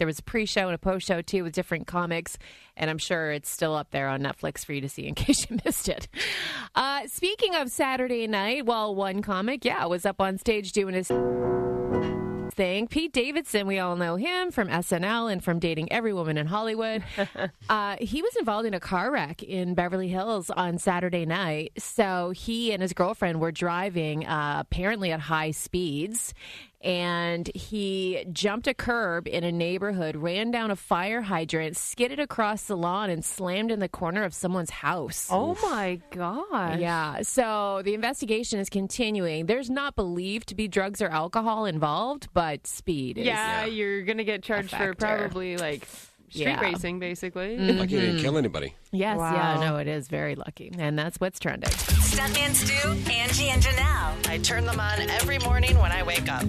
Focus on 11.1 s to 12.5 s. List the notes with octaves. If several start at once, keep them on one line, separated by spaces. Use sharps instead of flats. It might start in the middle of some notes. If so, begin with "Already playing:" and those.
Already playing: C#2 B2 F#3 B3
C#2 B2 F#3 B3
G#2 E3 B3 F#4 B4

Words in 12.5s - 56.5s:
thing. Pete Davidson, we all know him from SNL and from dating every woman in Hollywood. uh, he was involved in a car wreck in Beverly Hills on Saturday night. So he and his girlfriend were driving, uh, apparently at high speeds and he jumped a curb in a neighborhood, ran down a fire hydrant, skidded across the lawn, and slammed in the corner of someone's house. Oh my god. Yeah, so the investigation is continuing. There's not believed to be drugs or alcohol involved, but speed is. Yeah, you're gonna get charged for probably like Street Yeah. racing, basically. Lucky you didn't kill anybody. Yes, Wow. yeah, no, it is very lucky. And that's what's trending. Stuck in Stu, Angie, and Janelle. I turn them on every morning when I wake up.